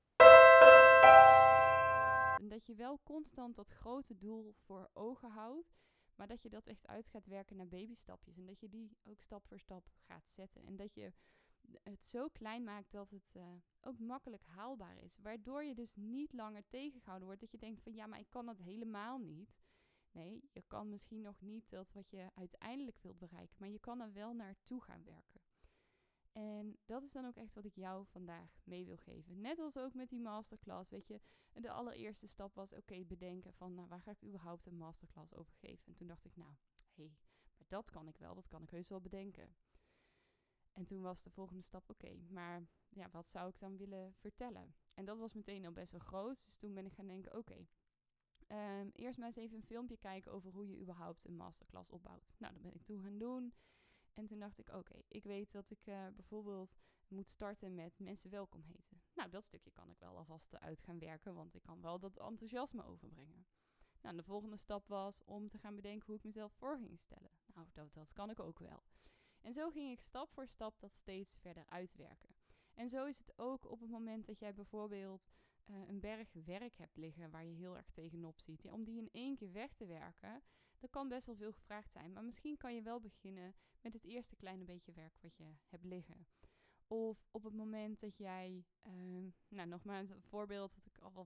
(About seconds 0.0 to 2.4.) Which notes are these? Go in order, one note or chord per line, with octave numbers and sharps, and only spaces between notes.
C5 E5
C5 E5
E5 G5